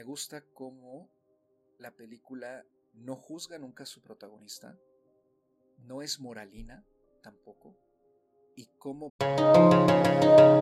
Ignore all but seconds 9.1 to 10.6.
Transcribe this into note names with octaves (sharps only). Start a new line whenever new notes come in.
C#3
D#4
F3
C#3
C#3
C#3
D#4
C#3